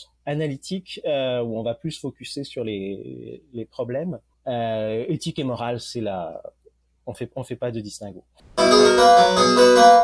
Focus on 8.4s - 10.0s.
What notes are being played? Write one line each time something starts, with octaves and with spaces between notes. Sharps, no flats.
B2 E4
G#4
B2
A#4
A#3 B4
F#3
B2 G#4
B2 B4
A#3 B4